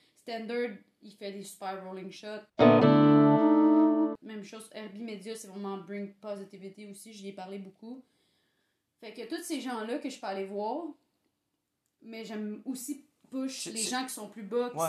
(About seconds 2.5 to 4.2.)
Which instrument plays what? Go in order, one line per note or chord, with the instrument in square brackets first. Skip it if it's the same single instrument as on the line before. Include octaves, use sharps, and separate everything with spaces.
[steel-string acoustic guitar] A#2 D3 B3 [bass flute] E5
[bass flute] D3 [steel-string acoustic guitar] A3 D4 E4
[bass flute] D#4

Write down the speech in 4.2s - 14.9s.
Même chose, Herbie Media, c'est vraiment bring positivity aussi, j'y ai parlé beaucoup. Fait que tous ces gens-là que je peux aller voir, mais j'aime aussi push les gens qui sont plus bas, qui Ouais.